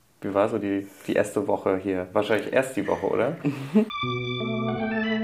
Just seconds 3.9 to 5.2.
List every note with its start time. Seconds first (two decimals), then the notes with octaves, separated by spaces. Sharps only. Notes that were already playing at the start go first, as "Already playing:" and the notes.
Already playing: D6
4.03 B2
4.40 A3
4.68 F#5
4.78 A3 G5
4.91 A5
5.04 B5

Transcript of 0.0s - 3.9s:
Wie war so die, die erste Woche hier? Wahrscheinlich erst die Woche, oder?